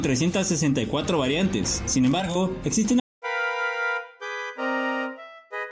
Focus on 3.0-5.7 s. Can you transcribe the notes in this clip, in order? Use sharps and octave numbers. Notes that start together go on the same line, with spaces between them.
A#4 B4 F5 G5 B5
G#4 B4 B5 D6 G6
C4 A#4 D5 D#5 A#5
E5
G#4 B4 D#5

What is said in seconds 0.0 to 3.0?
364 variantes. Sin embargo, existen